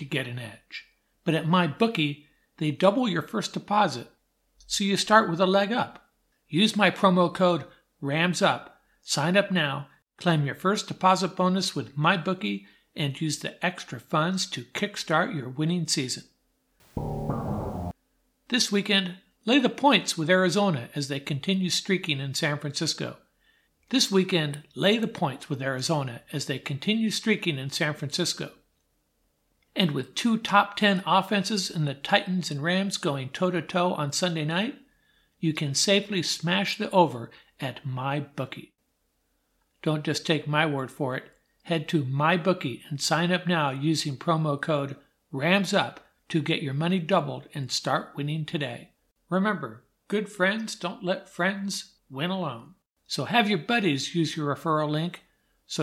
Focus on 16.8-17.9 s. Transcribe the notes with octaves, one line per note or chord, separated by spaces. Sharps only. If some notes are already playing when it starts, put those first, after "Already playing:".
D1
C3 F#3 G3 A#3
C2 G#2 E3 G3
D#1 D#2 C3 G3
F2